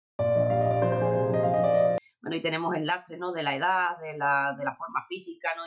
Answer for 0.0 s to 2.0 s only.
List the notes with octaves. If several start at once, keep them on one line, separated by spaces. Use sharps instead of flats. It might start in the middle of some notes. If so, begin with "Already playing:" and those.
A#2 D5
A#1 D#5
G3 F5
D#5
A#2 D5
F3 C5
C5
F3 G#4
C3
F3
D#5
F3 F5
F3 D#5
D5
D#5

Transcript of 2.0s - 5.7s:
Bueno, y tenemos el lastre, ¿no? De la edad, de la, de la forma física, ¿no?